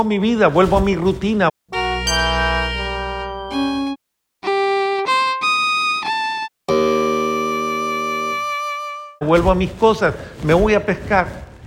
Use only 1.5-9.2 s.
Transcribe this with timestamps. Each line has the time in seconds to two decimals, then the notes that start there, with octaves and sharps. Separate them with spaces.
1.72 B1 F#4 A#4
2.07 E3 G6
2.76 G3
3.51 C#4 G#5
4.44 G4
5.07 C5
5.42 D#6
6.05 A5
6.69 D#2 D5